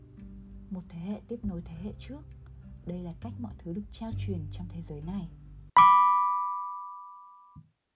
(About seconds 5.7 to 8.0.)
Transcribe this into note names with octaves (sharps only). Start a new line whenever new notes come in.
B5 D6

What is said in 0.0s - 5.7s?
Một thế hệ tiếp nối thế hệ trước, Đây là cách mọi thứ được trao truyền trong thế giới này.